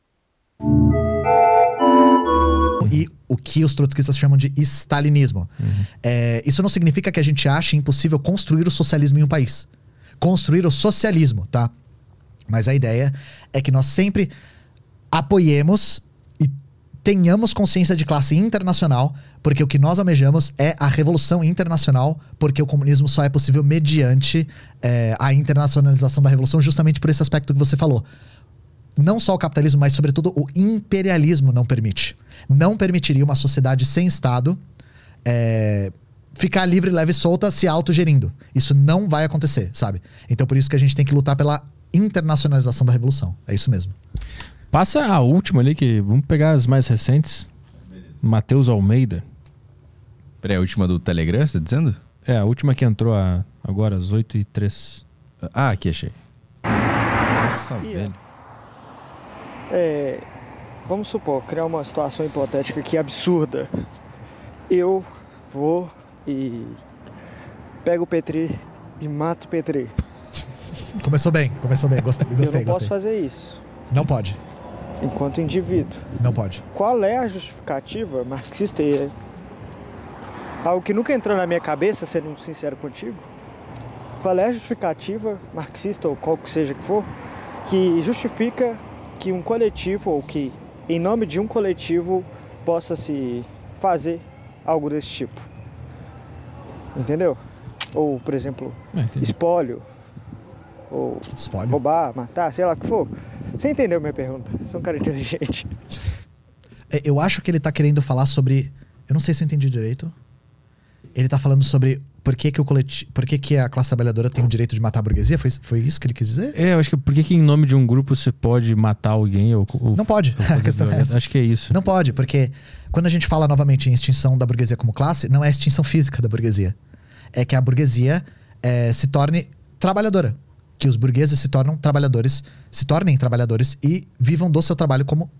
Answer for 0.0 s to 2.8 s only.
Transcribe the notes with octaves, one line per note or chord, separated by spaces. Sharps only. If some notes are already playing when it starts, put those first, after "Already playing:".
E2 A#2 C#3 A3 D4
G#4 E5
A4 B4 F5 G5 A5
C4 C#4 F4 A4 D5 B5
D2 E4 B4 C#6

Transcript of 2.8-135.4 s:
uhum. e o que os trotskistas chamam de stalinismo. Uhum. É, isso não significa que a gente ache impossível construir o socialismo em um país. Construir o socialismo, tá? Mas a ideia é que nós sempre apoiemos tenhamos consciência de classe internacional, porque o que nós almejamos é a revolução internacional, porque o comunismo só é possível mediante é, a internacionalização da revolução, justamente por esse aspecto que você falou. Não só o capitalismo, mas sobretudo o imperialismo não permite. Não permitiria uma sociedade sem Estado é, ficar livre, leve e solta, se autogerindo. Isso não vai acontecer, sabe? Então por isso que a gente tem que lutar pela internacionalização da revolução. É isso mesmo. Passa a última ali, que vamos pegar as mais recentes. Matheus Almeida. Peraí, a última do Telegram, você tá dizendo? É, a última que entrou a, agora às 8 e 3 Ah, aqui achei. Nossa, E, velho. É, vamos supor, criar uma situação hipotética aqui absurda. Eu vou e pego o Petri e mato o Petri. Começou bem, começou bem. Gostei, gostei. eu não posso gostei. fazer isso Não pode. Enquanto indivíduo. Não pode. Qual é a justificativa marxista? E algo que nunca entrou na minha cabeça, sendo sincero contigo. Qual é a justificativa marxista, ou qual que seja que for, que justifica que um coletivo, ou que em nome de um coletivo, possa se fazer algo desse tipo? Entendeu? Ou, por exemplo, espólio, ou roubar, matar, sei lá o que for. Você entendeu minha pergunta? Você é um cara inteligente. É, Eu acho que ele tá querendo falar sobre. Eu não sei se eu entendi direito. Ele tá falando sobre por que, que o coletivo. Por que, que a classe trabalhadora tem o direito de matar a burguesia? Foi, foi isso que ele quis dizer? É, eu acho que por que, que em nome de um grupo você pode matar alguém ou, ou Não pode. ou A questão é essa. Acho que é isso. Não pode, porque quando a gente fala novamente em extinção da burguesia como classe, não é a extinção física da burguesia. É que a burguesia eh, se torne trabalhadora. Que os burgueses se tornam trabalhadores, se tornem trabalhadores e vivam do seu trabalho como